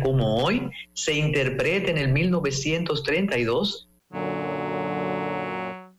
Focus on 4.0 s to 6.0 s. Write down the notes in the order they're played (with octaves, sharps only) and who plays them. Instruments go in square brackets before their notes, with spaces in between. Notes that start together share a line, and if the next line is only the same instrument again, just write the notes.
[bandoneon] F#2 A#2 [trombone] D3 [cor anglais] F#3